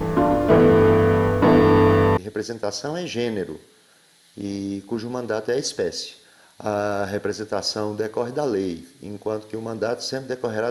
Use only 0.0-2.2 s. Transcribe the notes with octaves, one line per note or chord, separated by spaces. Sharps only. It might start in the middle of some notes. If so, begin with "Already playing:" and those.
Already playing: G2 E3 A3
D4 F4
G2 E3 A3 B3
G2 E3 A3 B3